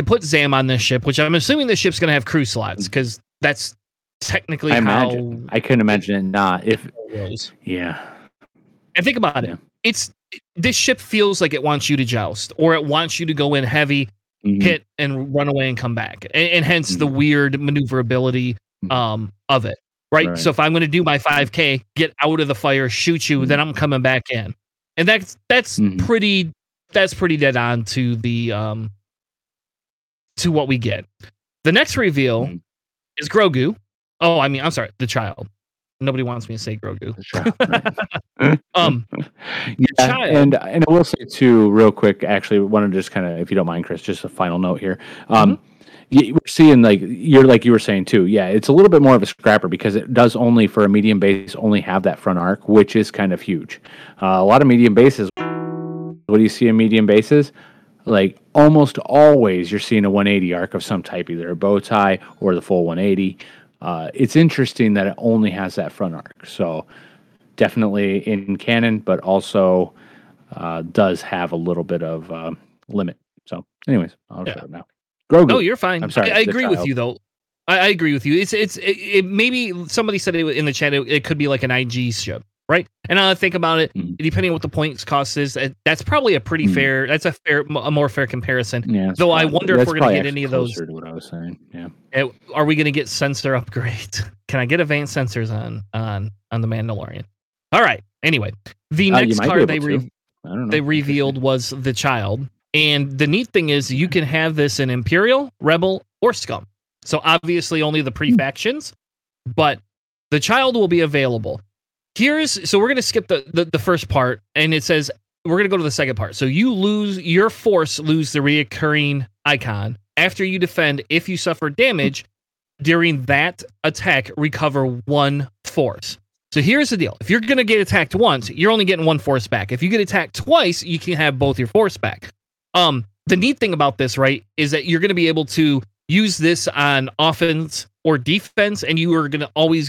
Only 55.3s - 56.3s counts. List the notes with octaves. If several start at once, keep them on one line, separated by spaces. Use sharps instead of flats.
E3 D#4 F#4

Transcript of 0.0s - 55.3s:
put Zam on this ship, which I'm assuming this ship's gonna have crew slots because that's technically I how imagine. I couldn't imagine it not. If it yeah, And think about Yeah. it. It's this ship feels like it wants you to joust or it wants you to go in heavy, Mhm. hit and run away and come back. And, and hence the weird maneuverability Mhm. um of it. Right? Right. So if I'm gonna do my 5k, get out of the fire, shoot you, then I'm coming back in. And that's that's Mhm. pretty that's pretty dead on to the um to what we get. The next reveal Mhm. is Grogu. Oh, I mean, I'm sorry, the child. Nobody wants me to say Grogu. Right. Um, yeah, child. and and I will say too, real quick. Actually, want to just kind of, if you don't mind, Chris, just a final note here. Um, Mm-hmm. We're seeing like you're like you were saying too. Yeah, it's a little bit more of a scrapper because it does only for a medium base only have that front arc, which is kind of huge. Uh, a lot of medium bases.